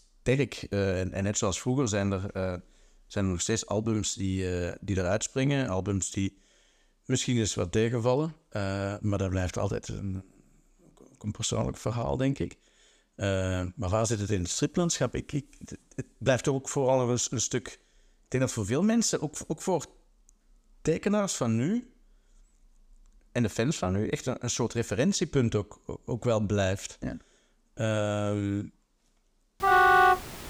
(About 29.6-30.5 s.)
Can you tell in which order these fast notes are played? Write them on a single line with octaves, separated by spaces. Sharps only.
G4 F#5 F#4